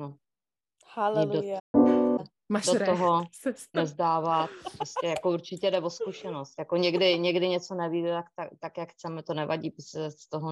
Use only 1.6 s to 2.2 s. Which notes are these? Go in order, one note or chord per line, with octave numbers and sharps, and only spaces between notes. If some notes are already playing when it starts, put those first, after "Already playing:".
B3 D4 F#4 C5